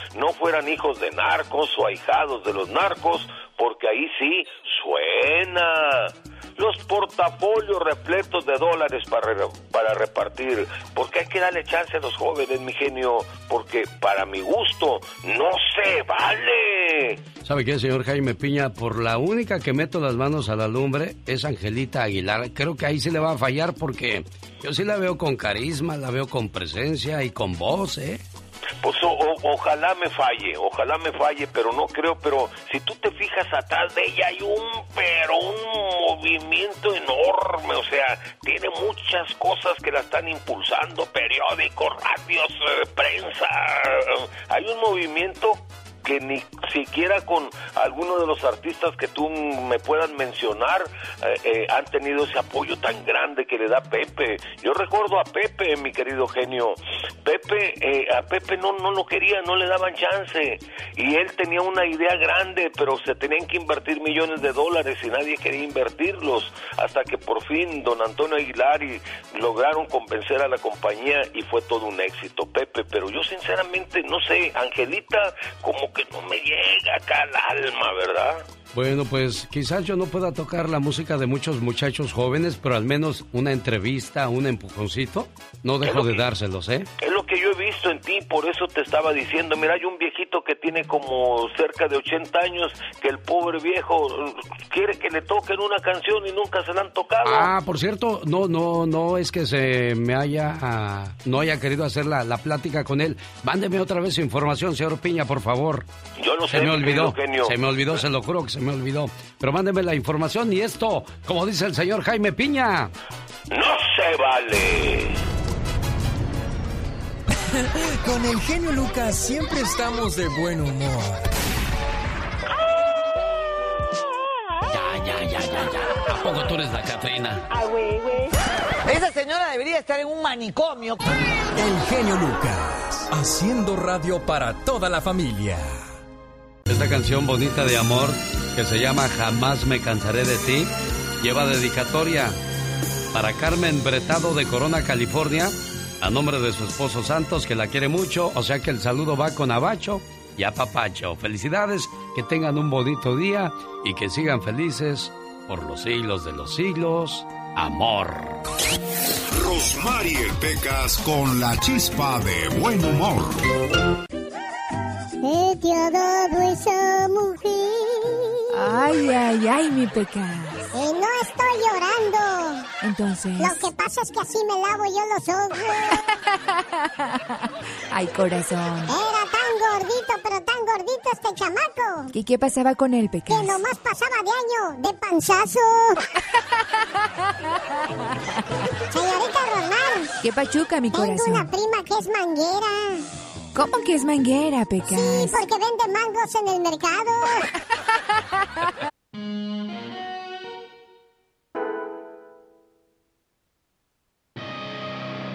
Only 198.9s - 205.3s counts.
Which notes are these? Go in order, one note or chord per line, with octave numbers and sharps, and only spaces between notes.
G#3
A#3 F4
F#4
A#4
E4 G#4 A4 B4 G5
C2 D#5